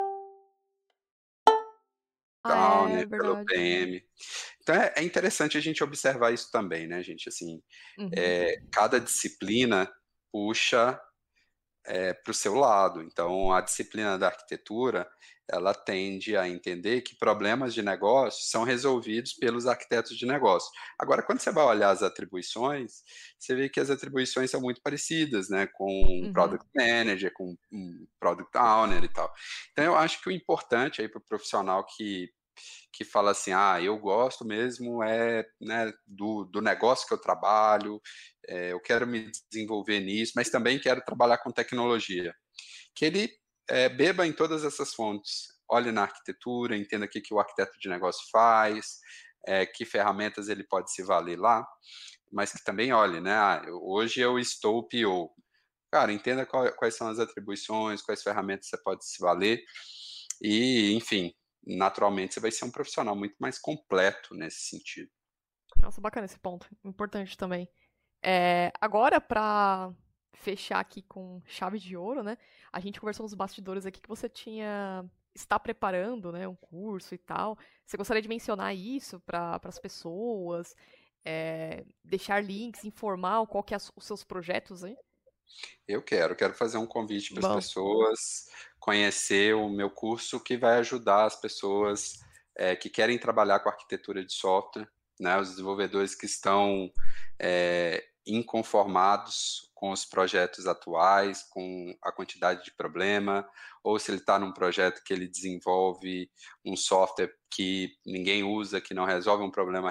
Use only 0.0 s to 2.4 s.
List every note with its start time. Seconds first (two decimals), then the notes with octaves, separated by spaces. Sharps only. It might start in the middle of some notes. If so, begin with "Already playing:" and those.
Already playing: G4
1.47 A4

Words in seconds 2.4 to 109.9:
ah, Owner, é, pelo PM. Então é, é, interessante a gente observar isso também, né, gente? Assim, uhum. é, cada disciplina puxa é, para o seu lado. Então, a disciplina da arquitetura ela tende a entender que problemas de negócio são resolvidos pelos arquitetos de negócio. Agora, quando você vai olhar as atribuições, você vê que as atribuições são muito parecidas, né, com uhum. Product Manager, com um Product Owner e tal. Então, eu acho que o importante aí para o profissional que que fala assim, ah, eu gosto mesmo é né, do, do negócio que eu trabalho, é, eu quero me desenvolver nisso, mas também quero trabalhar com tecnologia. Que ele é, beba em todas essas fontes, olhe na arquitetura, entenda o que, que o arquiteto de negócio faz, é, que ferramentas ele pode se valer lá, mas que também olhe, né? Ah, hoje eu estou PO. Cara, entenda qual, quais são as atribuições, quais ferramentas você pode se valer, e, enfim, naturalmente você vai ser um profissional muito mais completo nesse sentido. Nossa, bacana esse ponto. Importante também. É, agora, para fechar aqui com chave de ouro, né? A gente conversou nos bastidores aqui que você tinha está preparando, né, um curso e tal. Você gostaria de mencionar isso para as pessoas? É, deixar links, informar qual que é os seus projetos aí? Eu quero, quero fazer um convite para as pessoas conhecer o meu curso que vai ajudar as pessoas é, que querem trabalhar com arquitetura de software, né, os desenvolvedores que estão é, inconformados com os projetos atuais, com a quantidade de problema, ou se ele está num projeto que ele desenvolve um software que ninguém usa, que não resolve um problema